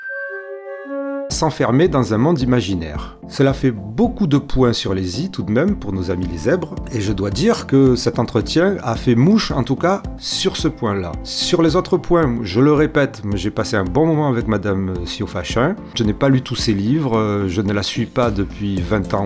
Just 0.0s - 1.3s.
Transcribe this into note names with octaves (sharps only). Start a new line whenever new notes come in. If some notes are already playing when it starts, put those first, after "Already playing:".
Already playing: G6
C#5
G4
G4
C#5
C#4
C#5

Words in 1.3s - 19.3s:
s'enfermer dans un monde imaginaire. Cela fait beaucoup de points sur les i tout de même pour nos amis les zèbres, et je dois dire que cet entretien a fait mouche en tout cas sur ce point-là. Sur les autres points, je le répète, j'ai passé un bon moment avec Madame Siofachin, je n'ai pas lu tous ses livres, je ne la suis pas depuis 20 ans